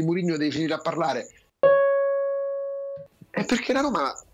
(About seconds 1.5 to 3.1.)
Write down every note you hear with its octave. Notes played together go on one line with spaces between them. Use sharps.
C#5